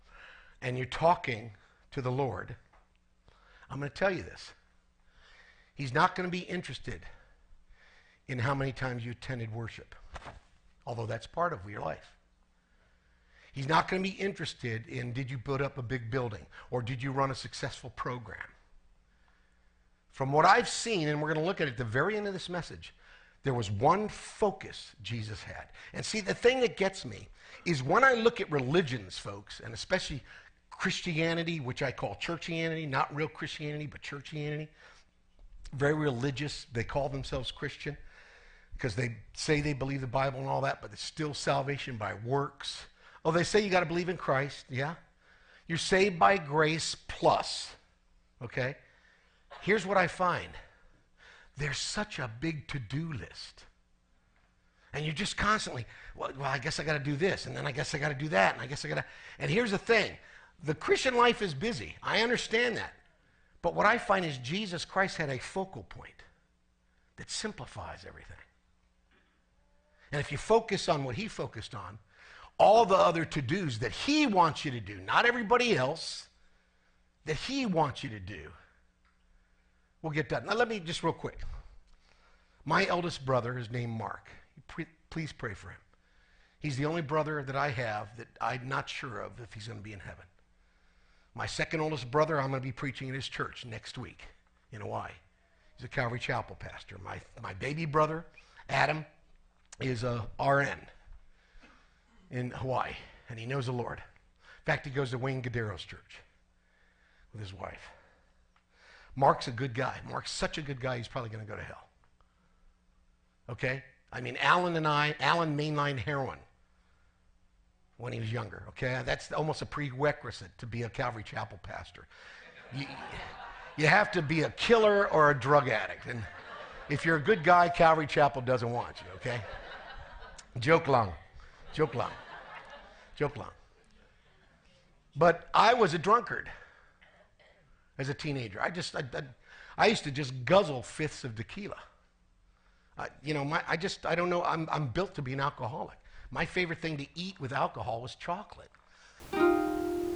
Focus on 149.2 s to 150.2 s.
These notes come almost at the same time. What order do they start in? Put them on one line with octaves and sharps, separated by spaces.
G4 D#4 F4